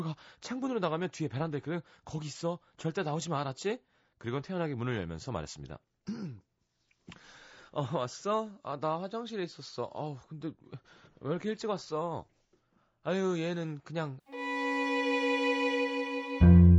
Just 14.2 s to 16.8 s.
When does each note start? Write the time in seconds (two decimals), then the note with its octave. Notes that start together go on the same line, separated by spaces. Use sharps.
14.32 C#4 B4
16.41 F2 F3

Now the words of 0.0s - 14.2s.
가. 창문으로 나가면 뒤에 베란다 있거든. 거기 있어. 절대 나오지 마 알았지? 그리고 태연하게 문을 열면서 말했습니다. 어 왔어? 아나 화장실에 있었어. 어 근데 왜- 왜 이렇게 일찍 왔어? 아유 얘는 그냥